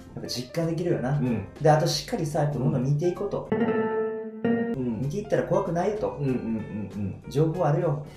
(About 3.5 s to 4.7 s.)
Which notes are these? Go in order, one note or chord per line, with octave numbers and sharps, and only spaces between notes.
A3
A#3
A3
A#3